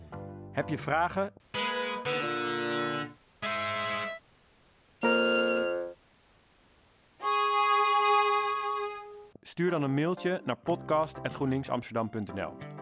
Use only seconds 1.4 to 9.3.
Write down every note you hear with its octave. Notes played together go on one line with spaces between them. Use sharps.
G#3 A#3 B4
D#2 D3 B3
A#2
G#3 C5 E5
F2 A#3 A#4 F6
G#4 C#6